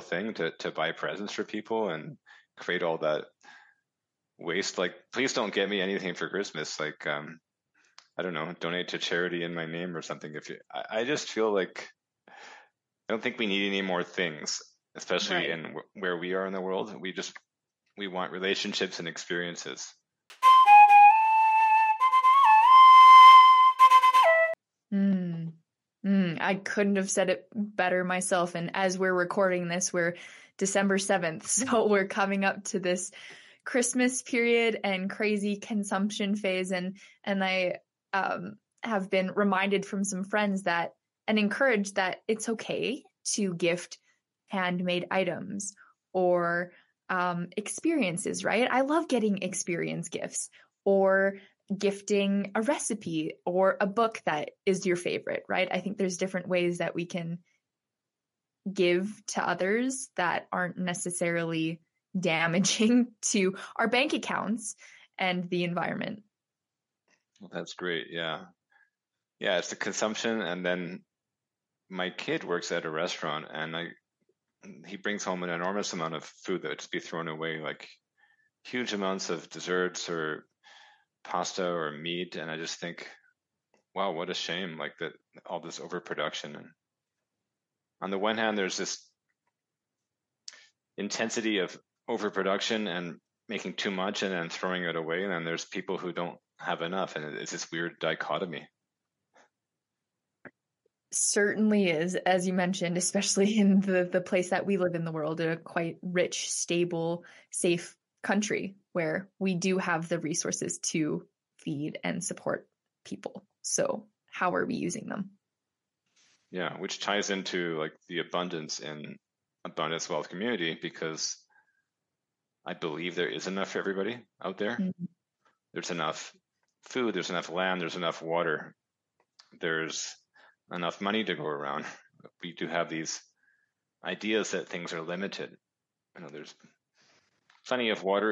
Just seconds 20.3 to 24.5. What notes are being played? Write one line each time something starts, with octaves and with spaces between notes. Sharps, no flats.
C6
G#5
G#5
A5
C6
C6
C6
C#6
A5
C6
C6
C6
C6
C6
E5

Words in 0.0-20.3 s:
a thing to to buy presents for people and create all that waste. Like please don't get me anything for Christmas. Like um I don't know, donate to charity in my name or something. If you I, I just feel like I don't think we need any more things, especially right. in w- where we are in the world. We just we want relationships and experiences.